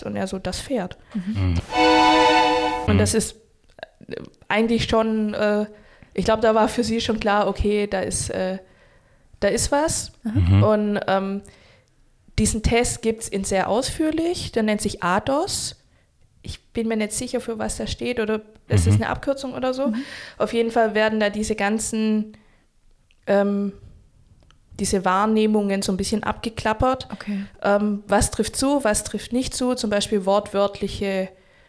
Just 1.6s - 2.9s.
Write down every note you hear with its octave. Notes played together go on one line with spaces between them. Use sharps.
D#4 B4 F#5 A5